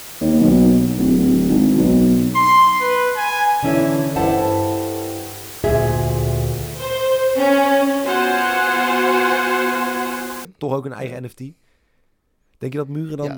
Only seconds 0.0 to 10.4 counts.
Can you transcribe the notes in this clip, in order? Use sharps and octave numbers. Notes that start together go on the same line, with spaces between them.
D#2
B1
D1
D1
G#1
B1
C6
B4
G#5
D3 E3 C#4 E4 A4
G2 E4 A4 C5 F#5 A5
D2 A#2 F4 G#4 E5
C5
C#4
B3 F4 F#4 C5 F#5 G#5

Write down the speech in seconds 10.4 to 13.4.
Eh, toch ook een eigen NFT. Denk je dat Muren dan, Ja.